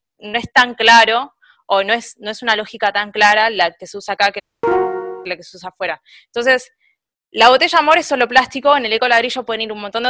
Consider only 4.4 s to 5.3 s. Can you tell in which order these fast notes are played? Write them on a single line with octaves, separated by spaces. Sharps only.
A#4 F4 F#4